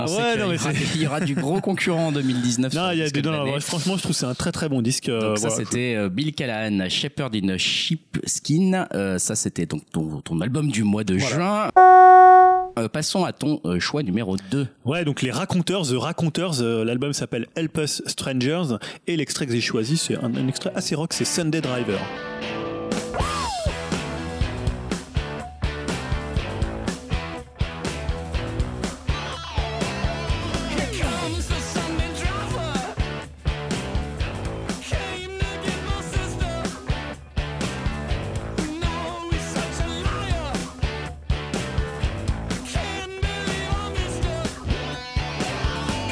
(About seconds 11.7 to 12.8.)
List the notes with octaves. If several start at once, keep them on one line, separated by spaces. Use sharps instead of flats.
F#4